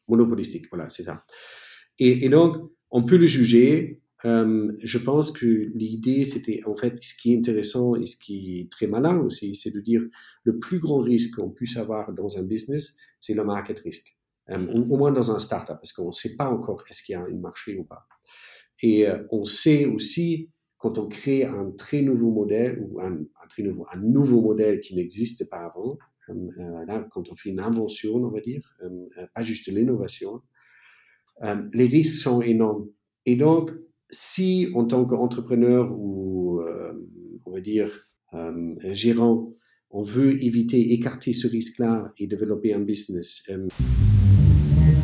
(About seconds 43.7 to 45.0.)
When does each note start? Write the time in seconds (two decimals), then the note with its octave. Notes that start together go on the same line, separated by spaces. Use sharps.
43.79 B1
43.98 G#1
44.18 G2
44.37 D2 D3
44.57 D2
44.71 D3
44.76 C2 D#3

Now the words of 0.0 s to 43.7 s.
monopolistique, voilà, c'est ça. Et, et, donc, on peut le juger euh, je pense que l'idée, c'était en fait ce qui est intéressant et ce qui est très malin aussi, c'est de dire le plus grand risque qu'on puisse avoir dans un business, c'est le market risk. Euh, au, moins dans un startup, parce qu'on ne sait pas encore est-ce qu'il y a un marché ou pas. Et euh, on sait aussi quand on crée un très nouveau modèle ou un, un très nouveau, un nouveau modèle qui n'existe pas avant, là, quand on fait une invention, on va dire, pas juste l'innovation, les risques sont énormes. Et donc, si en tant qu'entrepreneur ou, euh, on va dire, gérant, on veut éviter, écarter ce risque-là et développer un business